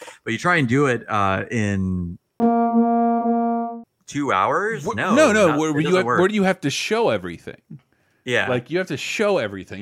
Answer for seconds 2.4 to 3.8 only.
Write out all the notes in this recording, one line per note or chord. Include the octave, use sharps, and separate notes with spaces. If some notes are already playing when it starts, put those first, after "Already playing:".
Already playing: A#3
A#3
A#3